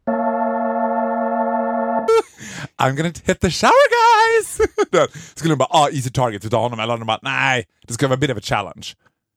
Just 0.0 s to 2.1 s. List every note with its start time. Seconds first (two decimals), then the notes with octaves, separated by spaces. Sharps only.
0.07 A#3 C#5 E5 F5 A5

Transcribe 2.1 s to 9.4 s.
I'm gonna hit the shower guys! Skulle de bara ah, easy target utav honom eller de bara nej, det ska vara a bit of a challenge.